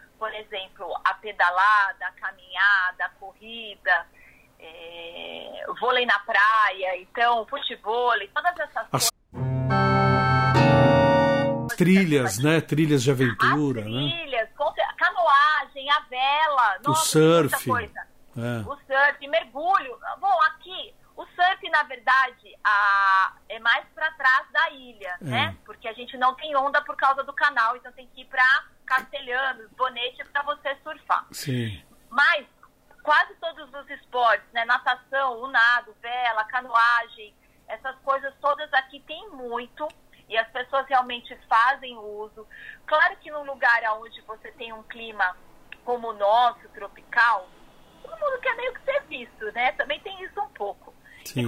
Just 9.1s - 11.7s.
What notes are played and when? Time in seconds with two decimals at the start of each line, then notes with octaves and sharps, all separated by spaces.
9.33 F#1 C3
9.70 G3 A4 G5 C#6
10.55 D#3 A#3 C#4 A4 F#5 A#5 D6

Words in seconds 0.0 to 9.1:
por exemplo, a pedalada, a caminhada, a corrida, é, vôlei na praia, então, futebol, todas essas As coisas.